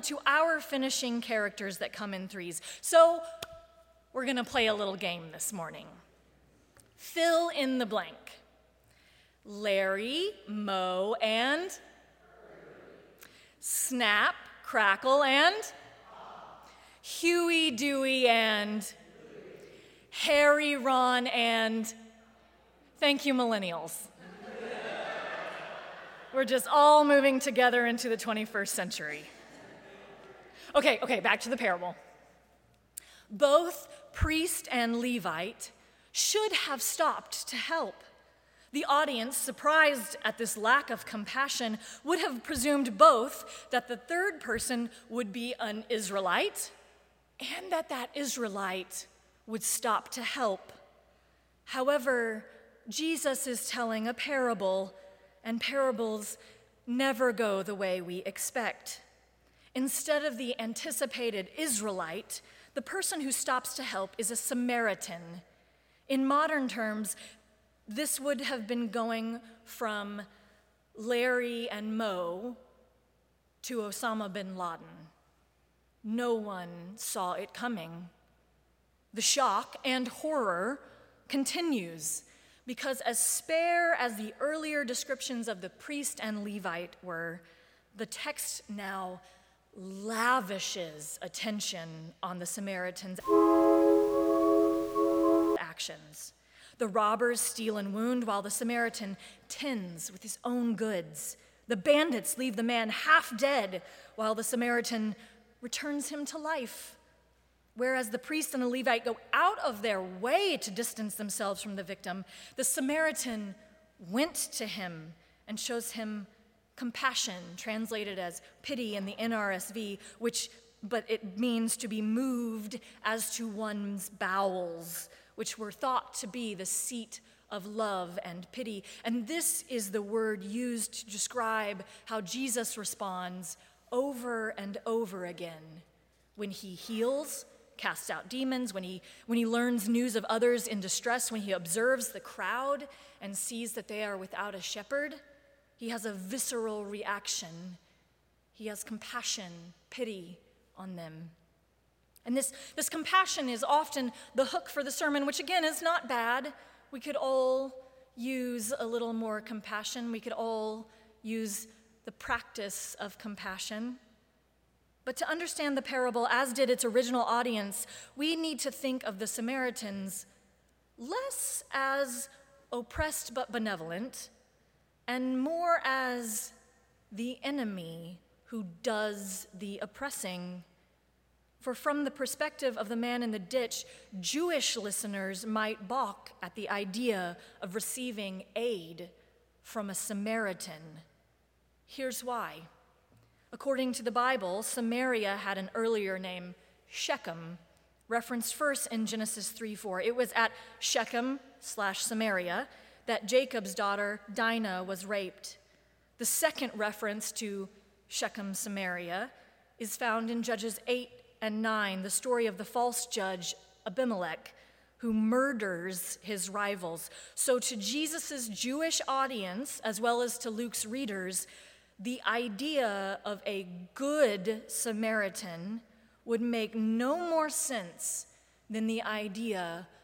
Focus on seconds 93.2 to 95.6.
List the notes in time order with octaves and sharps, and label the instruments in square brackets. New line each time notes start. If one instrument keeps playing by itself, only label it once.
[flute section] E4 G#4 C#5 C6
E4 G#4 C#5 C#6
C#6
E4 G#4 C#5 C#6
C6